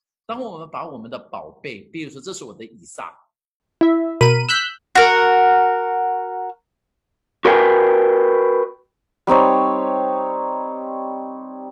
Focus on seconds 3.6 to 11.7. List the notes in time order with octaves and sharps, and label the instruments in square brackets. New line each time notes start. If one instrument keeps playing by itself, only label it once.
[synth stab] E4 E5
B2 A#4 B5 D#7
E6 F#6 G6 B6
[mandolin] F#4 A#4
[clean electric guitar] F#4 A#4 B4 F5 G5 G#5
[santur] G3 C4 D#4 C#5